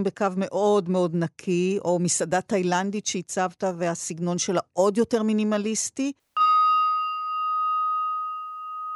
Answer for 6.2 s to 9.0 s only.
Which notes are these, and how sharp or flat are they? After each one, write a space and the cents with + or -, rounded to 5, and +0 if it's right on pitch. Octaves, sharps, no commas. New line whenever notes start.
D#6 +10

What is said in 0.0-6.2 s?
בקו מאוד מאוד נקי, או מסעדה תאילנדית שהצבת והסגנון שלה עוד יותר מינימליסטי.